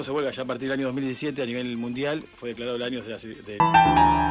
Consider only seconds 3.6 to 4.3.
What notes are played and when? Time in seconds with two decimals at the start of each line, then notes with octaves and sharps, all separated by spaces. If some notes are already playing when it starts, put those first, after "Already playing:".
Already playing: E3 A5 B5
3.74 G5 A5
3.85 D2
3.96 G#5 A#5